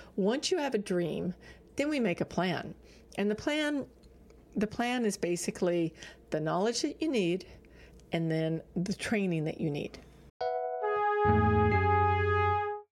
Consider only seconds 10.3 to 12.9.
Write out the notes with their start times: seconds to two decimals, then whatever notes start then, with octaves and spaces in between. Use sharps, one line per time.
10.41 B4 E5 F#5
10.83 G#4
11.25 E2 G#2 A3
11.72 F#2 G4 C7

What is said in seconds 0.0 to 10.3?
once you have a dream, then we make a plan. And the plan the plan is basically the knowledge that you need and then the training that you need.